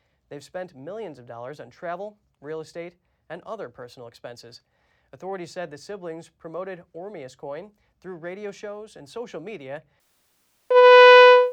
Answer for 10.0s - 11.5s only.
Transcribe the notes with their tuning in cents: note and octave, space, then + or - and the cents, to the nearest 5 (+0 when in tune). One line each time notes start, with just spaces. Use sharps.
B4 +10